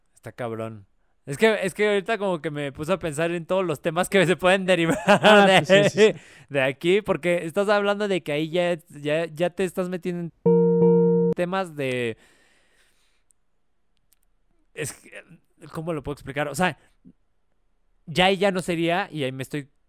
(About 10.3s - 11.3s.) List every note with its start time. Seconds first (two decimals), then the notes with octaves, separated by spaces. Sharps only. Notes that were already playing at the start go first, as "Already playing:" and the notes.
10.46 F3 A#4
10.81 F3 A#4